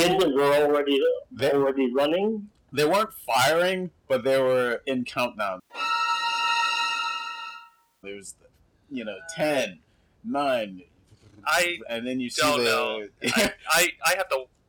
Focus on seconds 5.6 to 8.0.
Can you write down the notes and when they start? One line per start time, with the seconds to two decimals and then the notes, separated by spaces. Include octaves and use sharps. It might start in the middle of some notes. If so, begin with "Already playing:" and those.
5.76 A#5 E6 F6